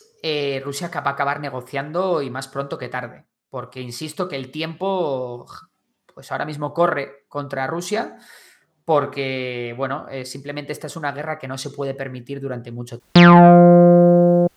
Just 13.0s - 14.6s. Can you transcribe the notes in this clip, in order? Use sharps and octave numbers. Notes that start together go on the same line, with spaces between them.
F3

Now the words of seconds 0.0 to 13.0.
eh, Rusia va a acabar negociando y más pronto que tarde. Porque insisto que el tiempo, pues ahora mismo corre contra Rusia porque, bueno, eh, simplemente esta es una guerra que no se puede permitir durante mucho